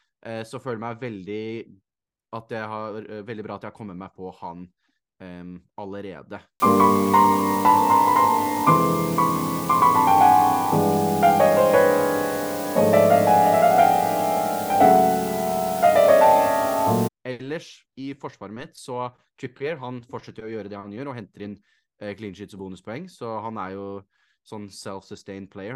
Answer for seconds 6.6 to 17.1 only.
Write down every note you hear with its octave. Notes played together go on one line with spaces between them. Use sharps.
G2 D3 G3 A#3 C6 D6
B5 C#6
A#5 C6
A5 B5
A#5 C6
B5
A#5 C6
F2 C3 E3 G#3 C6 D6
B5 C#6
C6 D6
B5 C#6
A5 B5
G5 A5
F#5 G#5
G2 E3 G#3
F5 G5
C#5 D#5
C5
B4 C#5
G#2 F3 A3 C#5 D#5
D5 E5
D#5 F5
F#5 G#5
D#5
E5
F5
F#5
F5 G5
G5
C#2 C#3 F#3 A3 E5 F#5
D#5 F5
D5 E5
C#5 D#5
G5 A5
A#2 F#3 A3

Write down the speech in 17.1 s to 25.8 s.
Ellers i forsvaret mitt så Trippier han fortsetter å gjøre det han gjør, og henter inn eh, clean sheets og bonuspoeng. Så han er jo sånn self-sustained player.